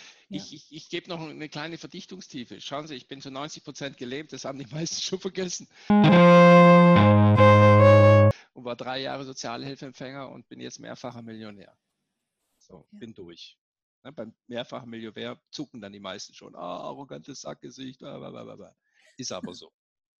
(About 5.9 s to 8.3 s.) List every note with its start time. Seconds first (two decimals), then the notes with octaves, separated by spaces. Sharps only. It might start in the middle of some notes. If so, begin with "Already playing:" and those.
Already playing: G#3
6.04 D#3
6.12 F3 C5
6.96 G#2
7.37 G#2 C5
7.80 C#5